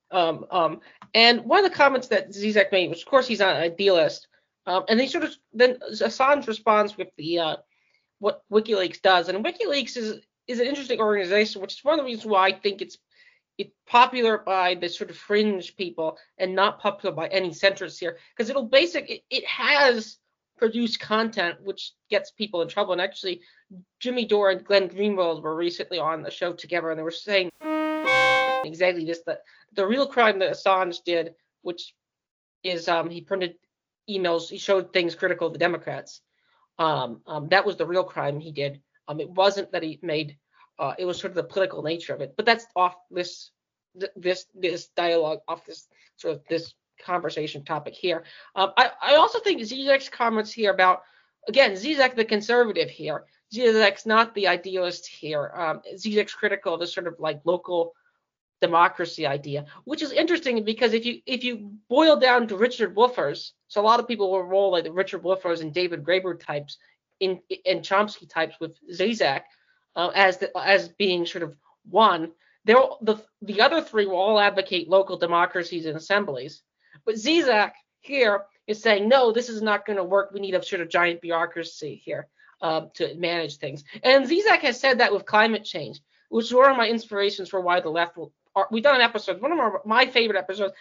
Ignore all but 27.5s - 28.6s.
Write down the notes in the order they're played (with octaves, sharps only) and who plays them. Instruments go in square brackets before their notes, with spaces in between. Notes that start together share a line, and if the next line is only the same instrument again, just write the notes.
[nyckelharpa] D#4
[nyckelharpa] C5 G5 [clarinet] C#6